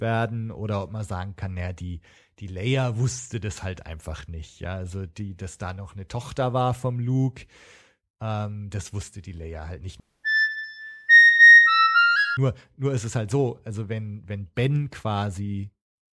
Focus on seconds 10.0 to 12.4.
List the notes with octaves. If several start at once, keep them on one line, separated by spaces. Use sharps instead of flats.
A6
A#6
A#6
E6
F6
G#6